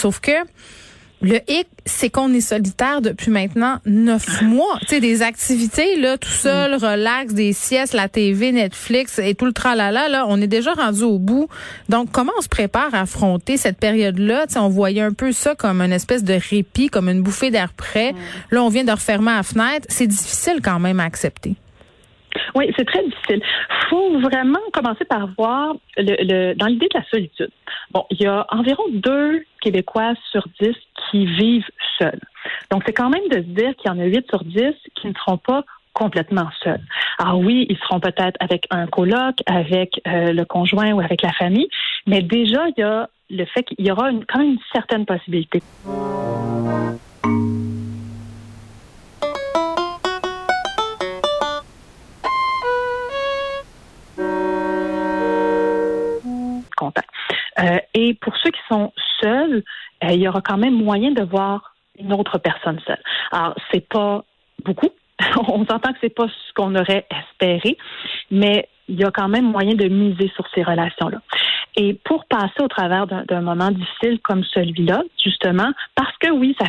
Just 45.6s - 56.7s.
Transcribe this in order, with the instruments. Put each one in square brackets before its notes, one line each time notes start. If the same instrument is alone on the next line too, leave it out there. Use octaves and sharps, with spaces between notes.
[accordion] C#3 G3
[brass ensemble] A#2
[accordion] F3 G#3 D#4
[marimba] G#2 A#3 D4
[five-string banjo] D4
C#5
E4
F4
F#4
F#4
F#5
G5
A4
F#3
D5
D4
[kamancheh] C6
B4
C#5
[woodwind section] F#3 G3 D#4 [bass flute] F#4
[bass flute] A#4
B3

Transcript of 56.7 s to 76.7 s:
de contact. Euh, et pour ceux qui sont seuls, euh, il y aura quand même moyen de voir une autre personne seule. Alors, c'est pas beaucoup. On s'entend que c'est pas ce qu'on aurait espéré, mais il y a quand même moyen de miser sur ces relations-là. Et pour passer au travers d'un moment difficile comme celui-là, justement, parce que oui, ça